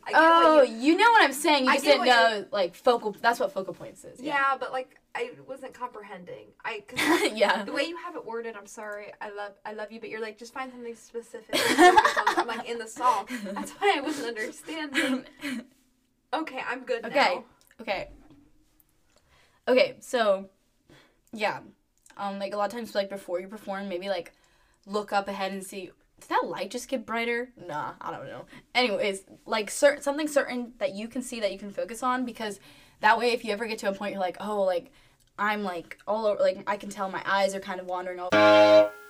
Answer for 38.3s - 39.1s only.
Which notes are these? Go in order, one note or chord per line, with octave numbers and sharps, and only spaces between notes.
G#2